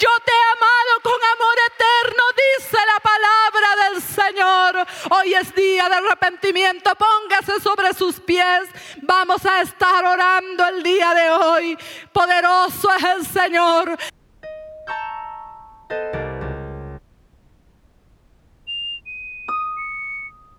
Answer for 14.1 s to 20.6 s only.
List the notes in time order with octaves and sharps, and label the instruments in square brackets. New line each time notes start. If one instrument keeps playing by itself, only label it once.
[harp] D#5
A5 A#5 C#6 E6 G6
B3 A4 C5 D#5
C2 A#4 D5 D7
C#2
[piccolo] F7
D#7
[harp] D#6
[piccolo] C#7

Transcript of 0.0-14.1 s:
Yo te he amado con amor eterno, dice la palabra del Señor. Hoy es día de arrepentimiento. Póngase sobre sus pies. Vamos a estar orando el día de hoy. Poderoso es el Señor.